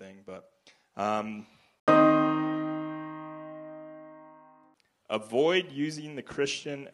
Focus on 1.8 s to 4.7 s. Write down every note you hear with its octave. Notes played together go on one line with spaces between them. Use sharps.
D#3 C4 D#4 D#6